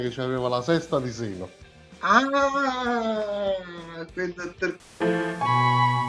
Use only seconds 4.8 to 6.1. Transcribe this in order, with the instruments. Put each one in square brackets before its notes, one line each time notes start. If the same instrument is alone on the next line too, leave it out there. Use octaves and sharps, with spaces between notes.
[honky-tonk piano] E3 F3 A3
[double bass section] B2 [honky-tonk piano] G#5 [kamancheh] B5 C#6